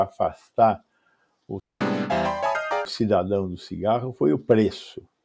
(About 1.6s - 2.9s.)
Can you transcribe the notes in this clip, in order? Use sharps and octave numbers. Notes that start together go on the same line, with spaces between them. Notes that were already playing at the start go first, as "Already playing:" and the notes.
A2 C3 G3 G#3 B3 D4
E2 G3 C5 E5 F5 G#5
D5 G5 B5 C6
C#5 E5 G#5 A5 B5 D#6
D#5 D#6 F6 G6 C7
G#4 D5 F5 G5 A#5 D6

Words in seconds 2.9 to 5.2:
cidadão do cigarro foi o preço,